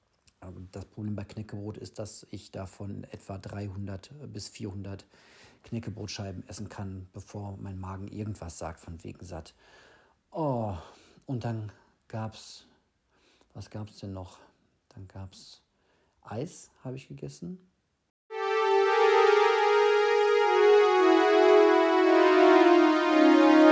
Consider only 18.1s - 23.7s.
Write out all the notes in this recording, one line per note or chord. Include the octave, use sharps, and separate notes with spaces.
G4 A4
G#4 A#4
G#4 A#4
F#4 G#4
E4 F#4
D#4 F4
C#4 D#4